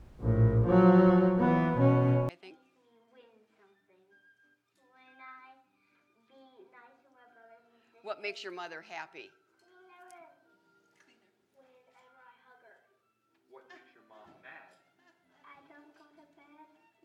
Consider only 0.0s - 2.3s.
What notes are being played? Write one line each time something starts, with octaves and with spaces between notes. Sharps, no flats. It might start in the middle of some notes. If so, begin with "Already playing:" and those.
A#1 A2
F3 F#3
E3 B3
B2 C#4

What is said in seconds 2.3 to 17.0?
I think. What makes your mother happy? Whenever, whenever I hug her. What makes your mom mad? I don't go to bed.